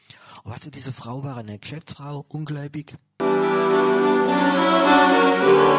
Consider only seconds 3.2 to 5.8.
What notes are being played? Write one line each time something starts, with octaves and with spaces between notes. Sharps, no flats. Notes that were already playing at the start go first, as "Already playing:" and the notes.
Already playing: E3 G3 B3 D4
E4 G4
D4 F#4
D4
F#3 C#4 D4
E4
D4 F#4
F#4 A#4
D3 F#3 A#3 C#4 G4 B4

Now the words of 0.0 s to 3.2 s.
Und weißt du, diese Frau war eine Geschäftsfrau, ungläubig,